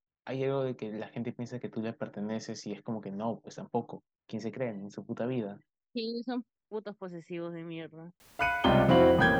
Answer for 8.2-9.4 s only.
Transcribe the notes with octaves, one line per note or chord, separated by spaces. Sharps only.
F5 B5 F#6 C#7 D#7
C#2 C3 G3 F4 G5 G7
F2 C4 E4 F#4 F5 F#7
A1 A#3 G5 G6 G#6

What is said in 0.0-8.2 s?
hay algo de que la gente piensa que tú le perteneces y es como que no, pues tampoco. ¿Quién se cree en su puta vida? Sí, son putos posesivos de mierda.